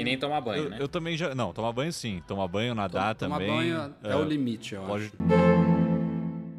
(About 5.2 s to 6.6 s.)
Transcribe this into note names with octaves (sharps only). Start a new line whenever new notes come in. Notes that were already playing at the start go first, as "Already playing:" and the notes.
Already playing: F2 E3 A3
A4 C5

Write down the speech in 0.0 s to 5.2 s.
E nem tomar banho, Eu, né? eu também já. Não, tomar banho sim. Tomar banho, nadar Tomar também. banho é, o limite, eu Pode, acho.